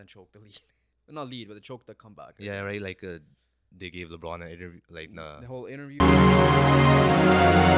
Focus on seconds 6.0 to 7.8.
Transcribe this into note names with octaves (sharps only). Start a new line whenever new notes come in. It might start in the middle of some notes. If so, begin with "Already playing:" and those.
Already playing: D#2 C#3 F#3 C6
D#5
F2 D#3 F#3 F5
F#5